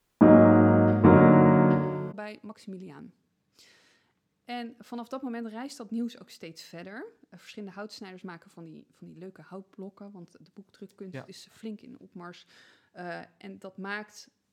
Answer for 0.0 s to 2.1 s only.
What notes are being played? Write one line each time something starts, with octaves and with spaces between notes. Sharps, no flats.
G#2 F#3 A#3 D#4
D3 F#3 A#3 D#4 A#4